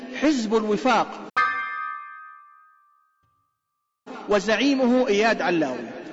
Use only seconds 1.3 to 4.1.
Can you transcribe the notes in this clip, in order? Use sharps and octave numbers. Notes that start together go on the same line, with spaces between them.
D6 D#6 G6 A6 C7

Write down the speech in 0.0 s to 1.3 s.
حزب الوفاق